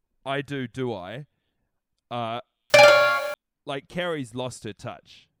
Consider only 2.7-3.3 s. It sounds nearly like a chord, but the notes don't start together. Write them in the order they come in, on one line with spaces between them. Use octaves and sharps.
D5 G#5 F5 C#5